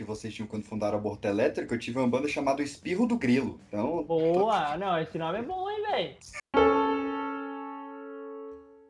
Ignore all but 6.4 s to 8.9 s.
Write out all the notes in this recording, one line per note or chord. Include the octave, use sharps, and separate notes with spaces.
C#4 A4